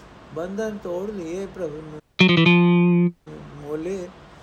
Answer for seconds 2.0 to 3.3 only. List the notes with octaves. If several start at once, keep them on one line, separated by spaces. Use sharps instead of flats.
F#3
F3
E3
F3